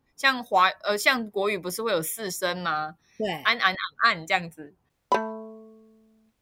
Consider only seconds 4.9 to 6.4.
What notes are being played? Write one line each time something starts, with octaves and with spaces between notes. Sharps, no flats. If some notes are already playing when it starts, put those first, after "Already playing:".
A3 B5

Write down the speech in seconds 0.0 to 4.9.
像华呃像国语不是会有四声吗？对，安安安这样子，